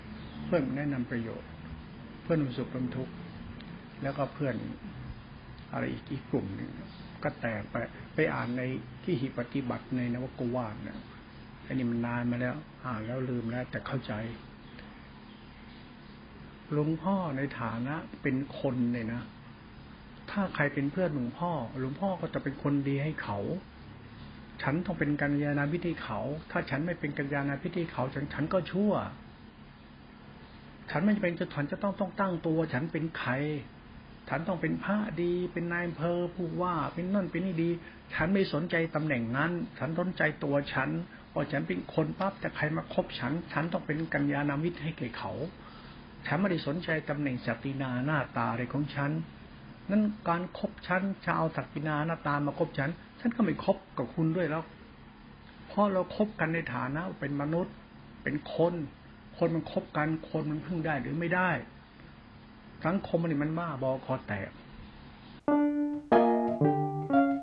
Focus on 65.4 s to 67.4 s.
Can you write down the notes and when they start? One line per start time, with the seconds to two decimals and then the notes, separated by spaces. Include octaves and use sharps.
65.48 D4
66.12 A#3 F4 D#5 E5 G#5
66.61 D3 G4
67.10 C#4 F5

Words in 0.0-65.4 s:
เพื่อนแนะนำประโยชน์เพื่อนุมสุขร่มทุกข์แล้วก็เพื่อนอะไรอีกอีกกลุ่มหนึ่งก็แตกไปไปอ่านในที่หิปฏิบัติในนวกวาดเนี่ยอันนี้มันนานมาแล้วอ่านแล้วลืมแล้ว แต่เข้าใจหลวงพ่อในฐานะเป็นคนเลยนะถ้าใครเป็นเพื่อนหลวงพ่อหลวงพ่อก็จะเป็นคนดีให้เขาฉันต้องเป็นกัญญาณพิธีเขาถ้าฉันไม่เป็นกัญญาณพิธีเขา ฉันฉันก็ชั่วฉันไม่จำเป็นจะฉันจะต้องต้องตั้งตัว ฉันเป็นใครฉันต้องเป็นพระดี เป็นนายอำเภอผู้ว่า เป็นนั่นเป็นนี่ดีฉันไม่สนใจตำแหน่งนั้น ฉันสนใจตัวฉันพอฉันเป็นคนปั๊บแต่ใครมาคบฉัน ฉันต้องเป็นกัญญาณมิตรให้แก่เขาฉันไม่ได้สนใจตำแหน่งศัตินาหน้าตาอะไรของฉันนั้นการคบฉันจะเอาศัตินาหน้าตามาคบฉัน ฉันก็ไม่คบกับคุณด้วยแล้วเพราะเราครบกันในฐานะเป็นมนุษย์เป็นคนคนมันคบกันคนมันพึ่งได้หรือไม่ได้สังคมมันมันบ้าบอคอแตก